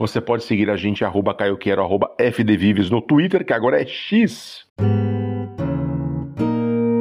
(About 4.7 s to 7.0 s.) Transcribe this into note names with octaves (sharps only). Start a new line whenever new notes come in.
G#2 G3 B3
D#2 C#3 E3
A#2 A#3 D#4 A#4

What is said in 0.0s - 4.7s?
Você pode seguir a gente, arroba caioquero, arroba fdvives no Twitter, que agora é X.